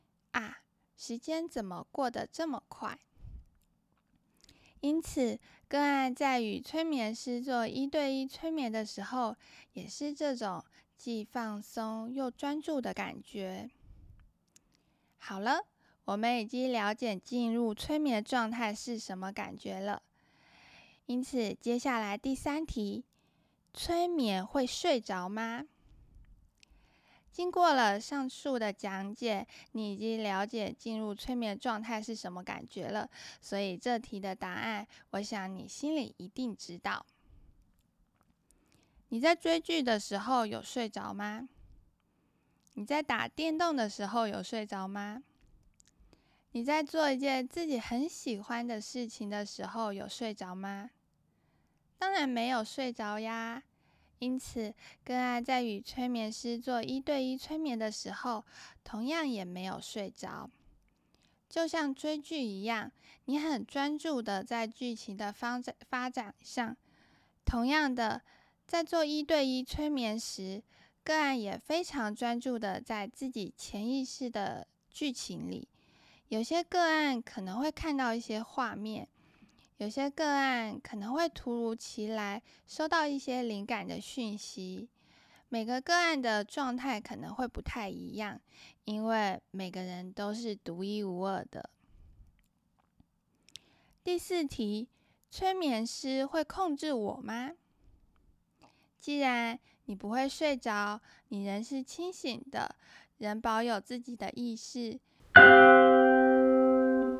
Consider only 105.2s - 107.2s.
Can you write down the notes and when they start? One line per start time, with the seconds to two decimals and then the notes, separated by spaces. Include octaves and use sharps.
105.36 C4 G4 F5 F#6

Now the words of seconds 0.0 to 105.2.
啊，时间怎么过得这么快？因此，个案在与催眠师做一对一催眠的时候，也是这种既放松又专注的感觉。好了。我们已经了解进入催眠状态是什么感觉了，因此接下来第三题：催眠会睡着吗？经过了上述的讲解，你已经了解进入催眠状态是什么感觉了，所以这题的答案，我想你心里一定知道。你在追剧的时候有睡着吗？你在打电动的时候有睡着吗？你在做一件自己很喜欢的事情的时候，有睡着吗？当然没有睡着呀。因此，个案在与催眠师做一对一催眠的时候，同样也没有睡着。就像追剧一样，你很专注的在剧情的方展发展上。同样的，在做一对一催眠时，个案也非常专注的在自己潜意识的剧情里。有些个案可能会看到一些画面，有些个案可能会突如其来收到一些灵感的讯息。每个个案的状态可能会不太一样，因为每个人都是独一无二的。第四题：催眠师会控制我吗？既然你不会睡着，你仍是清醒的，仍保有自己的意识。